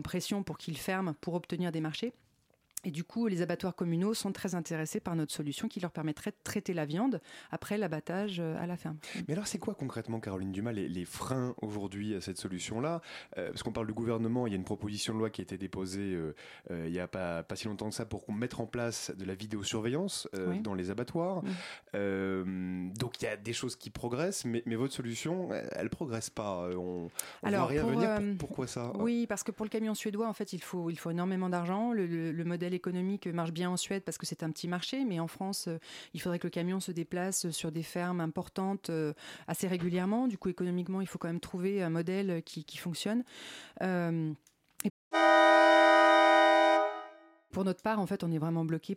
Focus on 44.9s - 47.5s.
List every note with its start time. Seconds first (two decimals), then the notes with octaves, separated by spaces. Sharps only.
45.13 E4 G#4 D#5 F#5 G5